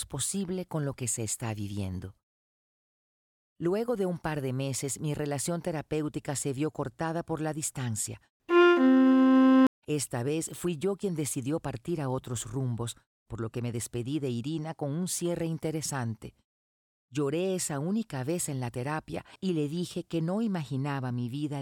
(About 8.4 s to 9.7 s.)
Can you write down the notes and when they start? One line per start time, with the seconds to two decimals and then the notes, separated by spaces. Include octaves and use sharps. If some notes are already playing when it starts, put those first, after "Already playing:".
8.51 F4
8.81 C4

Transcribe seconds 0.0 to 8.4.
posible con lo que se está viviendo. Luego de un par de meses, mi relación terapéutica se vio cortada por la distancia,